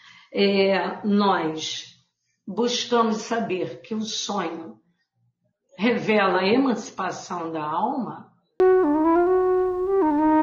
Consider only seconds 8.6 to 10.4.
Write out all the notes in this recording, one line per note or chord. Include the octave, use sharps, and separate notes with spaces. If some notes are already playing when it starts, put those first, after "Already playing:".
Already playing: F#4
D4
D#4
E4
F4
F#4
G4
D#4
D4
D#4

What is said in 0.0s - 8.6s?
é, nós buscamos saber que o sonho revela a emancipação da alma,